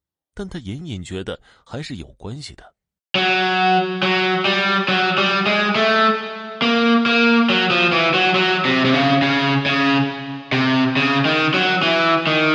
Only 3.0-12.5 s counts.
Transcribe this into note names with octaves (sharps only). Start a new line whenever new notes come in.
F#3
F#3
G3
F#3
G3
G#3
A3
A#3
A#3
F#3
F3
E3
F#3
F#3
C3
C3
C#3
C#3
C#3
C3
C#3
D#3
F#3
E3
D#3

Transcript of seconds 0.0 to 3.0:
但他隐隐觉得还是有关系的，